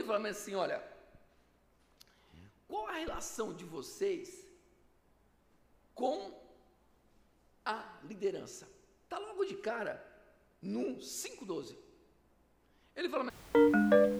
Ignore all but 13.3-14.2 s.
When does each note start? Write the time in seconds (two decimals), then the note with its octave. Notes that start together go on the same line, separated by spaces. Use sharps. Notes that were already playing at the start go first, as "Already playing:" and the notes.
13.55 D4 A#4
13.74 G#3
13.92 B4 D5